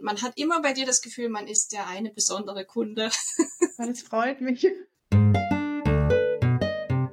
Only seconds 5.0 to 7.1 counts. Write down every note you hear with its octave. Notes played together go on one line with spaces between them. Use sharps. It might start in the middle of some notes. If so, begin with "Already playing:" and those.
G#2
F5
D4
D2
B4
B2
D#5
C3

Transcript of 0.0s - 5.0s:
man hat immer bei dir das Gefühl, man ist der eine besondere Kunde. Das freut mich.